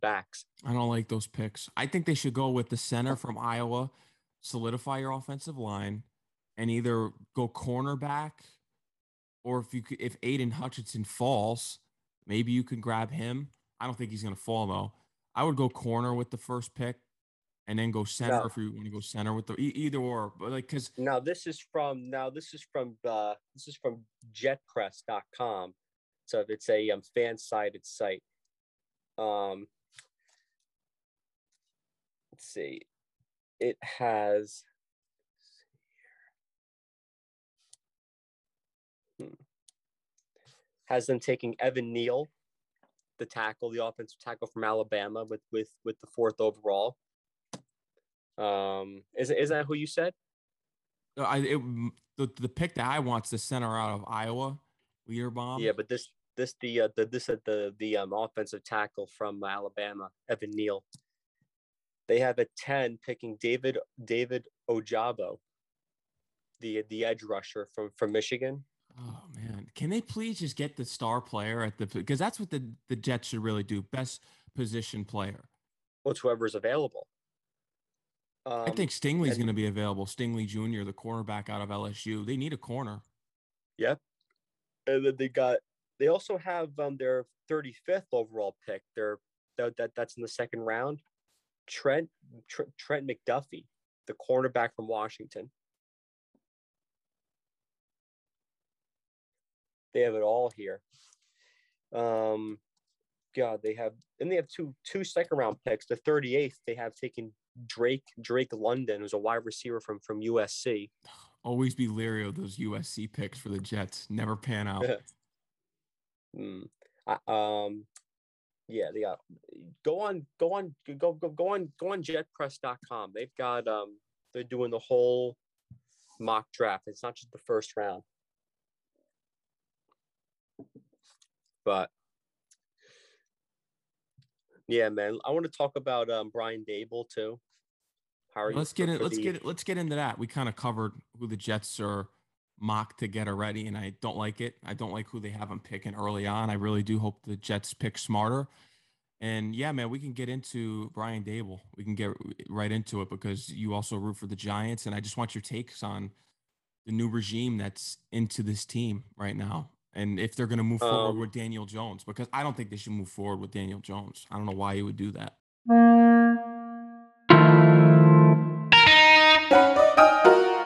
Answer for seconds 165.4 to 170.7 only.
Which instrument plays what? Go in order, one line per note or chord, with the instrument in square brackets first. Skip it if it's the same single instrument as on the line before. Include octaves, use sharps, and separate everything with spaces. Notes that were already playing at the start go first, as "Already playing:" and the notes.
[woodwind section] A#3
[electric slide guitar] D#3 F3 A3 E4 F4
[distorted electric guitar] A#4
D#4
[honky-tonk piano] C#4 F#5 B5
D5 D#5
D#5 G5 G#5 D#6 F6
F4 F#4 A#4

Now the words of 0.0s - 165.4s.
backs. I don't like those picks. I think they should go with the center from Iowa, solidify your offensive line, and either go cornerback, or if you could, if Aidan Hutchinson falls, maybe you can grab him. I don't think he's going to fall though. I would go corner with the first pick, and then go center no. if you want to go center with the either or. But like because now this is from now this is from uh, this is from JetPress.com. So it's a um, fan-sided site. Um, let's see. It has. Hmm, has them taking Evan Neal, the tackle, the offensive tackle from Alabama, with with with the fourth overall. Um, is is that who you said? I it, the the pick that I want want's the center out of Iowa, Linderbaum. Yeah, but this this the uh, the this uh, the the um, offensive tackle from Alabama, Evan Neal. They have a ten picking David David Ojabo, the the edge rusher from from Michigan. Oh man, can they please just get the star player at the because that's what the the Jets should really do, best position player. Well, it's whoever's available. Um, I think Stingley's going to be available. Stingley Jr., the cornerback out of LSU. They need a corner. Yep. And then they got they also have um, their 35th overall pick. Their that, that that's in the second round. Trent Tr- Trent McDuffie, the cornerback from Washington. They have it all here. Um, God, they have and they have two two second round picks. The 38th, they have taken Drake Drake London, who's a wide receiver from from USC. Always be leery of those USC picks for the Jets. Never pan out. mm. I, um, yeah, they got go on, go on, go go go on, go on JetPress.com. They've got um, they're doing the whole mock draft. It's not just the first round, but yeah, man. I want to talk about um, Brian Daboll too. How are you? let's get it. Let's the... get it. Let's get into that. We kind of covered who the Jets are mocked to get already, and I don't like it. I don't like who they have them picking early on. I really do hope the Jets pick smarter. And yeah, man, we can get into Brian Daboll. We can get right into it because you also root for the Giants, and I just want your takes on the new regime that's into this team right now and if they're going to move forward um, with Daniel Jones, because I don't think they should move forward with Daniel Jones. I don't know why you would do that.